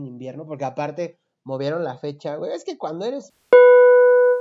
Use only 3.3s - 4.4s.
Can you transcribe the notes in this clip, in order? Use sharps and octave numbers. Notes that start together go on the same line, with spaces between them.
B4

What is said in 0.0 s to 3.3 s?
en invierno? Porque aparte movieron la fecha, güey. Es que cuando eres